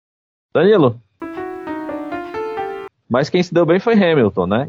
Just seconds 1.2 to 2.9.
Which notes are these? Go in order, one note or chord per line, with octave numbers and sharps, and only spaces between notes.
E4
F#4
D#4
D4
F4
A4
G4